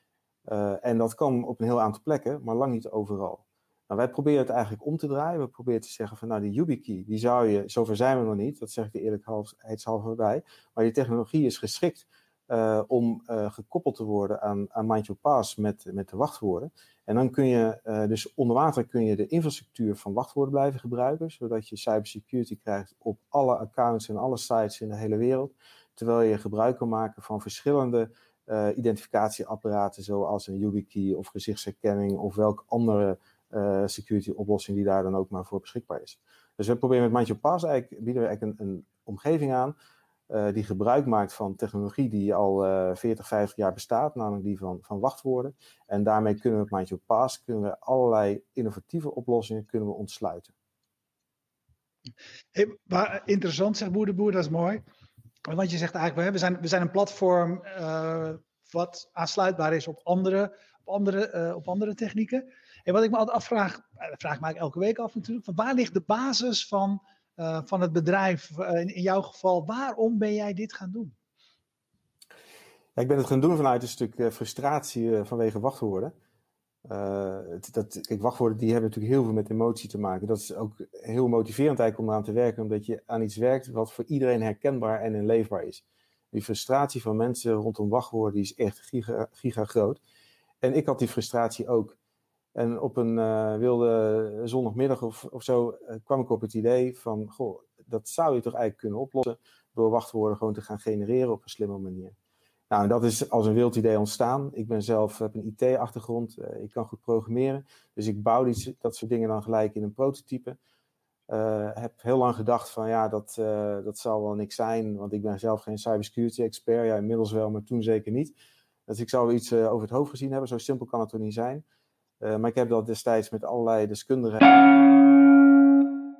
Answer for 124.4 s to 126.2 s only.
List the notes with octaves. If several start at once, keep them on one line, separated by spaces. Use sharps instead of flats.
C#4 F5 F#5